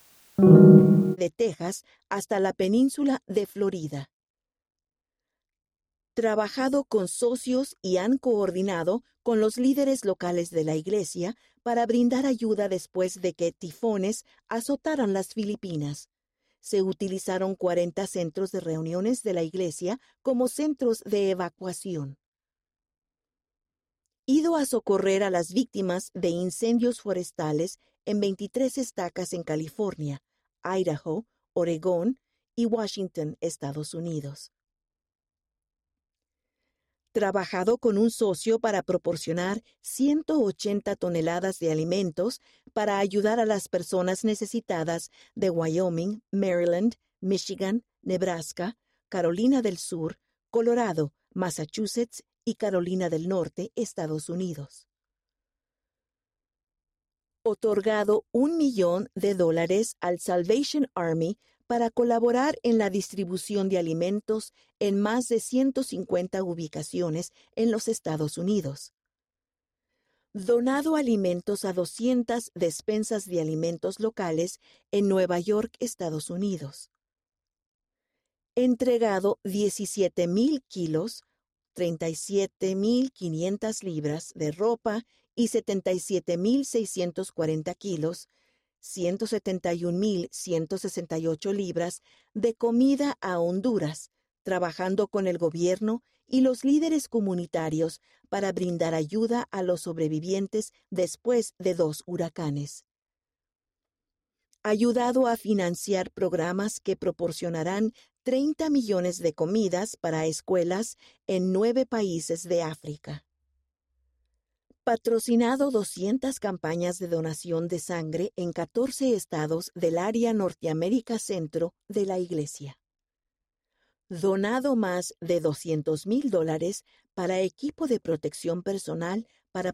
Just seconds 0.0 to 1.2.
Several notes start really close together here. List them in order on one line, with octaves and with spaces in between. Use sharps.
G3 F#4 E3 D#3 G#3